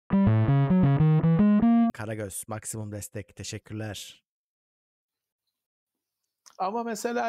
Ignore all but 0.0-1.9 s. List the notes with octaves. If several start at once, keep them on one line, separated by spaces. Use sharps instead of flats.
G3
A2
C#3
F#3
C#3
D#3
E3
G#3
A#3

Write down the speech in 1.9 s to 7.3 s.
Karagöz maksimum destek. Teşekkürler. Ama mesela